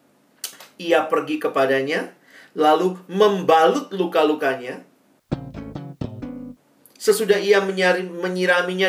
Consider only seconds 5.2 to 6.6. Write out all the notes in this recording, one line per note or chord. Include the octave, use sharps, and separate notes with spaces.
A#1 A#2 C#3 C4
G#1 D2 A3 C#4
C#3 E3 F#3
G#2 B2
G#1 B3 C#4 D4